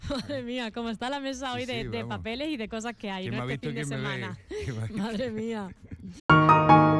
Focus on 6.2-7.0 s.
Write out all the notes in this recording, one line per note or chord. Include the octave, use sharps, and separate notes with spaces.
D#3 C#6 F6
D#4 A#5 D#6
D#3 G#5 C#6